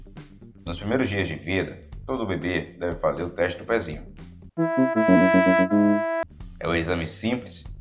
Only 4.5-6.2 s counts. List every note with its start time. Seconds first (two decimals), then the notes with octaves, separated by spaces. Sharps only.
4.58 E3 E4
4.77 C3
4.95 A2 E4
5.08 F#2
5.16 E2
5.20 F#2
5.34 F#2
5.46 F#2
5.58 F#2
5.71 G#2 E4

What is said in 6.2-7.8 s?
É um exame simples,